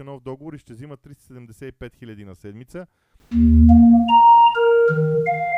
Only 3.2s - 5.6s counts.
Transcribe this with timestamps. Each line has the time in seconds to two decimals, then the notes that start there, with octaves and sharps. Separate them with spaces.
3.33 D#2
3.70 A#3
4.08 A#5
4.55 A#4
4.89 D#3
5.26 F5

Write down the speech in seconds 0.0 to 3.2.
нов договор и ще взима 375 хиляди на седмица.